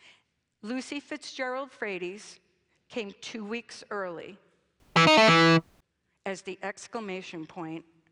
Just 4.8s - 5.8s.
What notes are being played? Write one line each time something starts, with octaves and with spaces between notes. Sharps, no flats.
E3
D#4
A3
E3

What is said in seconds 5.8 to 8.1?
as the exclamation point